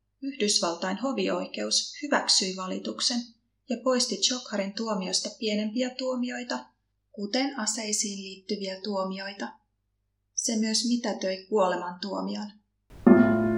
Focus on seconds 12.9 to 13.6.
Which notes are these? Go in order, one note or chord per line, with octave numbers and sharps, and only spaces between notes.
A2 F4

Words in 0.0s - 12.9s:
Yhdysvaltain hovioikeus hyväksyi valituksen ja poisti Chokharin tuomiosta pienempiä tuomioita kuten aseisiin liittyviä tuomioita. Se myös mitätöi kuolemantuomion.